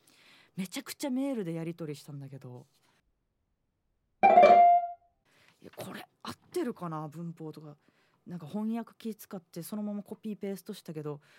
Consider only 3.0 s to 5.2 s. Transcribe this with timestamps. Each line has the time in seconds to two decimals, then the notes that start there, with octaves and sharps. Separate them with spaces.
4.23 G5
4.30 E5
4.36 F5
4.43 D5
4.49 F5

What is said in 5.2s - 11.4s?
いやこれ合ってるかな文法とか。なんか翻訳機使ってそのままコピーペーストしたけど